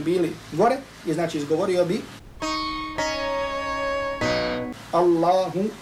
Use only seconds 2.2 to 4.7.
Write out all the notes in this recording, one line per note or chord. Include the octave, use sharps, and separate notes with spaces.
D#4 C#6
C#4 C#5 D#5 A#5 B6
B1 B2 D#4 B6